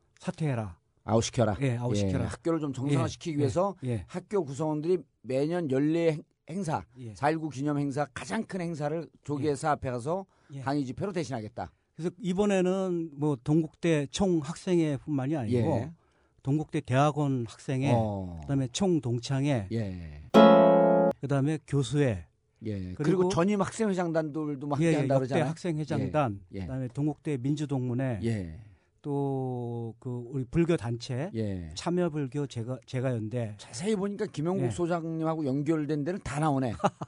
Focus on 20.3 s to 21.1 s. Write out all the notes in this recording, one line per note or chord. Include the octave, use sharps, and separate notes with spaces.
F3 G#3 A3 C#4 B4 E5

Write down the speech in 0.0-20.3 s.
사퇴해라. 아웃시켜라. 예, 아웃시켜라. 학교를 좀 정상화시키기 예, 위해서 예. 학교 구성원들이 매년 연례 행- 행사, 예. 4.19 기념 행사 가장 큰 행사를 조계사 앞에 가서 예. 항의 집회로 대신하겠다. 그래서 이번에는 뭐 동국대 총 학생회뿐만이 아니고 예. 동국대 대학원 학생회, 어. 그다음에 총 동창회, 예.